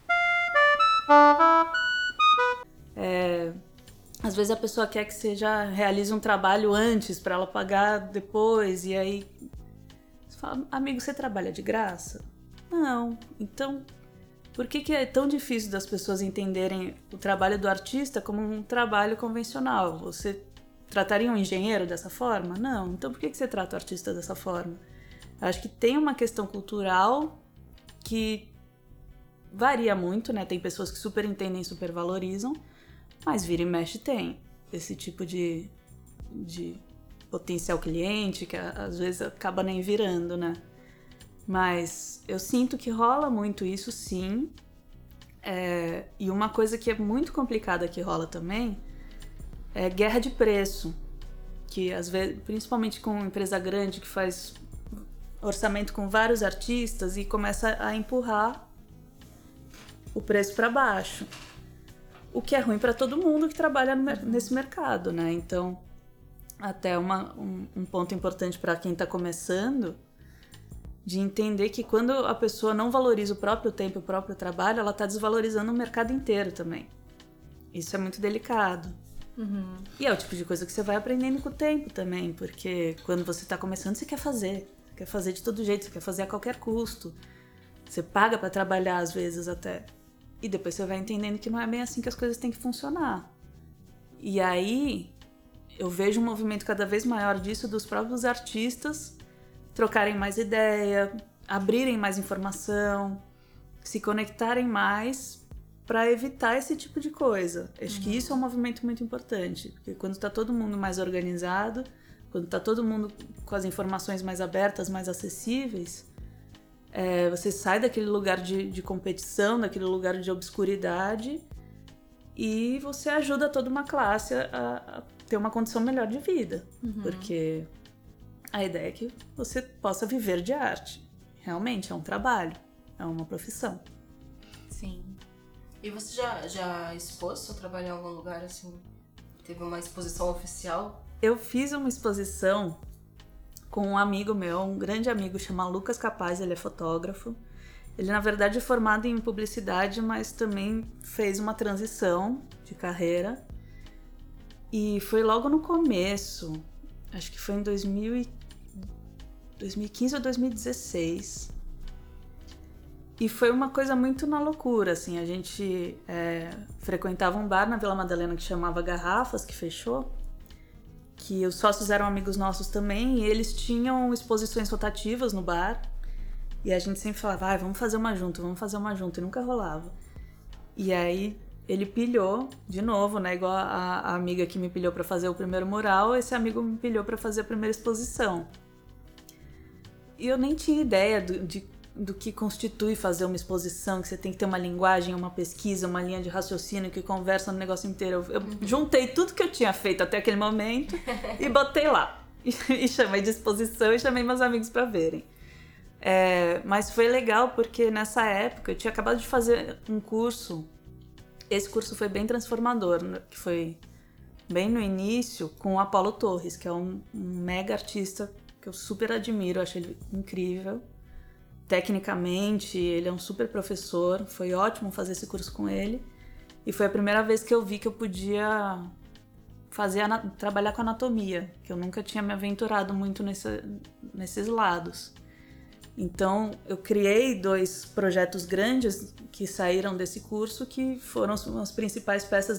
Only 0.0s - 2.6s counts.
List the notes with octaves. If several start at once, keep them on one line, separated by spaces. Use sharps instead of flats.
F5
D5
E6
D4
E4
F#6
D#6
B4